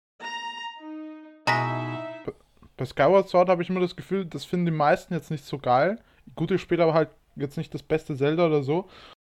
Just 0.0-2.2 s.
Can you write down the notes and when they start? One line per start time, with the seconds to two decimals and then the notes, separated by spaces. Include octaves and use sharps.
0.23 A#5
0.79 D#4
1.47 B2 G#3 D#4 E4 E5 A#5 A#6 B6